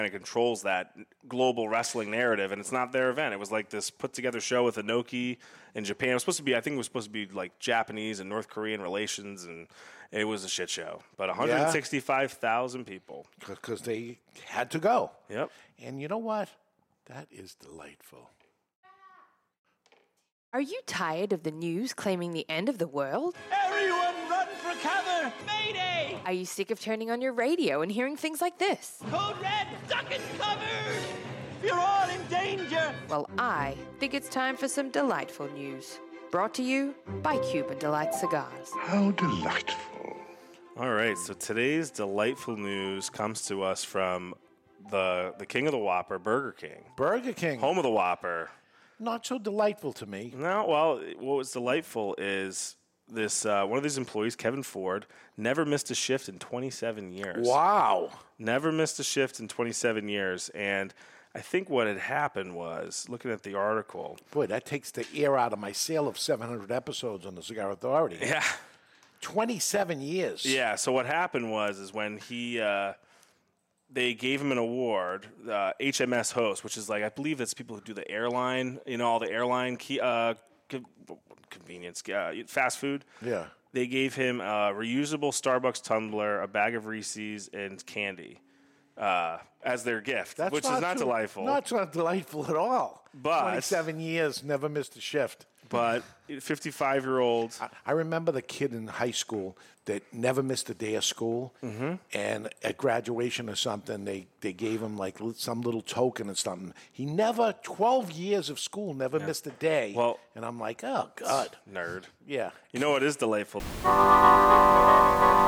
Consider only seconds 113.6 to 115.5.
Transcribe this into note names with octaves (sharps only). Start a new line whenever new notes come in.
G3 B3 D4 F4 F#4
G4
G4
F#4
G4
F#4 G#4
B4 C#5
C#5 D#5
B4 C#5
B4 C#5